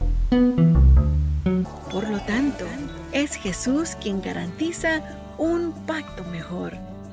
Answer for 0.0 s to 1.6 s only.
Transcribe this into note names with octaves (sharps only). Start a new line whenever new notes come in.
E1
B3
E3
C2
D2
F#3